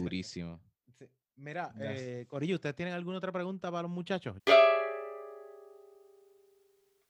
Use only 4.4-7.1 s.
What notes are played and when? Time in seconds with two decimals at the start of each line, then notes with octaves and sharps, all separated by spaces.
4.47 G4 G#4 C#5 D5 E5